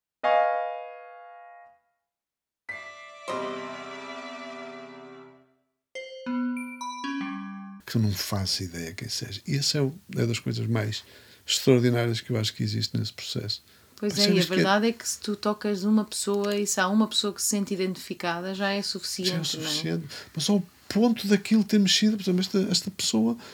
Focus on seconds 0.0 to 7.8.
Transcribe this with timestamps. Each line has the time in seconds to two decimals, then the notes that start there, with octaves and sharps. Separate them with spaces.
0.23 B4 D#5 F5 G#5 C#6
2.69 D5 E5 B6 C7
3.28 E2 C3 G3 C5 D#5
5.95 C5
6.26 B3
6.57 D7
6.81 B5
7.04 C#4
7.21 G3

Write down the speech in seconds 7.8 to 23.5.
que não faço ideia quem seja. E essa é, é das coisas mais extraordinárias que eu acho que existe nesse processo. Pois é, e a Percebes que verdade é que se tu tocas uma pessoa e se há uma pessoa que se sente identificada, já é suficiente, já é o não é? suficiente. Mas ao ponto daquilo ter mexido, por exemplo, esta, esta pessoa